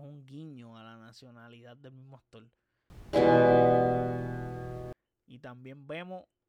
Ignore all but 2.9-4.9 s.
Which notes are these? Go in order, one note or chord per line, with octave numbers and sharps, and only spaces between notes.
B2 E3 G3 G#3